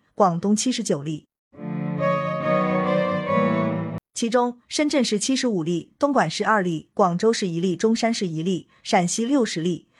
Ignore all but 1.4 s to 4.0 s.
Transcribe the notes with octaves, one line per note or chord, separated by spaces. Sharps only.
D3 F3 A3
C#5 D#5
D#3 F#3 B3 C#5 D#5
C5 D5
A2 E3 G3 A#3 B4 C#5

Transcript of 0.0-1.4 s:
广东七十九例。